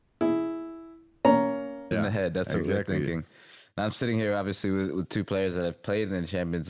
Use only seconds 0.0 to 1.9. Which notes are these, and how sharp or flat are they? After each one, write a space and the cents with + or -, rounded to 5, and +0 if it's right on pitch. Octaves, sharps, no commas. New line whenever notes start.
E4 +0 G#4 +0
A#3 +0 C#4 +15 A#5 +0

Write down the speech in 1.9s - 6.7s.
in the head. That's what exactly. we're thinking. Now I'm sitting here, obviously, with, with two players that have played in the Champions